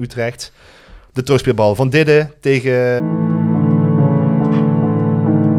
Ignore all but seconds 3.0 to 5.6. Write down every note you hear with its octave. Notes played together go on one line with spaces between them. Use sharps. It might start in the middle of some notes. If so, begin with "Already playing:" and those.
Already playing: A2 D#3 E3 A3
D#3
D3
C#3
D3
D3
D#3